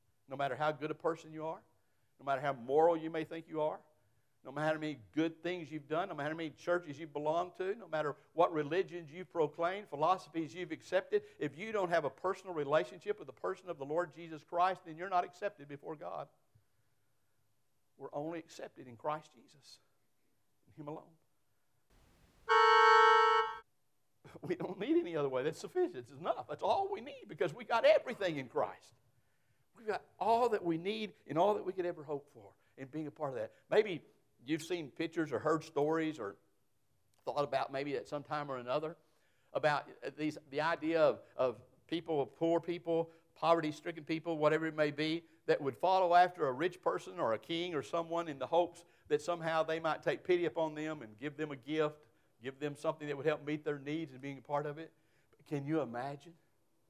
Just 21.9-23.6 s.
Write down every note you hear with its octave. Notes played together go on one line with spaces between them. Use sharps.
A4 A#4 C#6 F#6 G6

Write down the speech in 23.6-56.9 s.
We don't need any other way. That's sufficient. It's enough. That's all we need because we got everything in Christ. We've got all that we need and all that we could ever hope for in being a part of that. Maybe you've seen pictures or heard stories or thought about maybe at some time or another about these, the idea of, of people, of poor people, poverty stricken people, whatever it may be, that would follow after a rich person or a king or someone in the hopes that somehow they might take pity upon them and give them a gift, give them something that would help meet their needs and being a part of it. But can you imagine